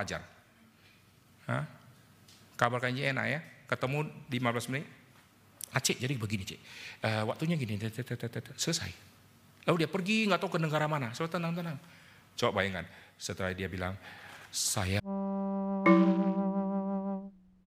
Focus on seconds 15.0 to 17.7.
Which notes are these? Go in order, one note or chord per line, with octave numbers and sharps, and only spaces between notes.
G3
F#3 E4